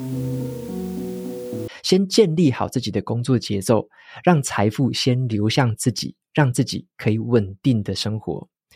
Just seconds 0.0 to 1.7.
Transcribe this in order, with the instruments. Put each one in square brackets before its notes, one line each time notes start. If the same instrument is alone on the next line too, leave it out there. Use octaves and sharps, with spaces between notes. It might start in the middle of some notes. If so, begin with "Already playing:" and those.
Already playing: [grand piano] C3
E2
A#3
F#3
B2
B2
A2